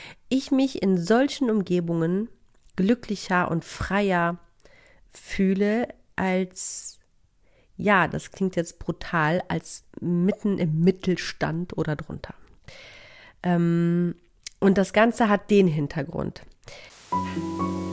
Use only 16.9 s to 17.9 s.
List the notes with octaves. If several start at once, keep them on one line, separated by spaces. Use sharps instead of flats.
F#2 B5
E3
F#2 C#6